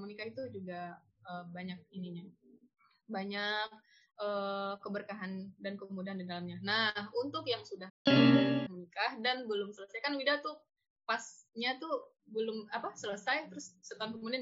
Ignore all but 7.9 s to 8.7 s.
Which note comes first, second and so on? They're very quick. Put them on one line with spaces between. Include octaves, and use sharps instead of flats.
C#4 C3 D4 A#3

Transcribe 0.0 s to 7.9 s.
menikah itu juga uh, banyak ininya banyak uh, keberkahan dan kemudahan di dalamnya. Nah untuk yang sudah